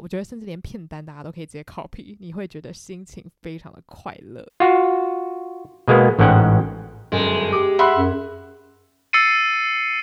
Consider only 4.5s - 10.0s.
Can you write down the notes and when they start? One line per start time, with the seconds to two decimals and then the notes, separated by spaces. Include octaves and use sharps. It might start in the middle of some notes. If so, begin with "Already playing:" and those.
4.60 F4 F#4
5.88 B2 G#3 A#3 B3
6.19 A1 G#2 G#3 C#4 F#5 G5
7.12 G1 F#2 G#3
7.52 G4 D6
7.79 E5 F#5 B5 C6 F#6
7.97 F#2
9.13 E6 A6 C7 C#7 D#7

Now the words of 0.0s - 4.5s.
我觉得甚至连片单大家都可以直接 copy，你会觉得心情非常的快乐。